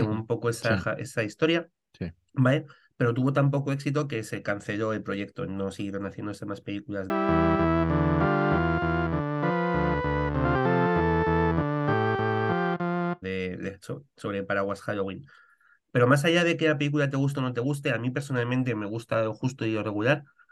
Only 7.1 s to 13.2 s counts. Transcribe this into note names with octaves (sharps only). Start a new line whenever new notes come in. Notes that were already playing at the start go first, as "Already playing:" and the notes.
Already playing: G3 E4
E2
E2
D3
G3 F4
E2
E2
D3
F3 B4
D2
D2
C3
F4
G4
F3 A4
E2
E2
D3
A2 G4
A2
F3
F3